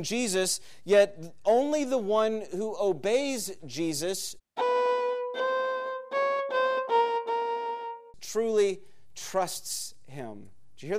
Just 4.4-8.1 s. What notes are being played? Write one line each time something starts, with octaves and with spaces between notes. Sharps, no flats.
B4
C5
C#5
C5
A#4
A#4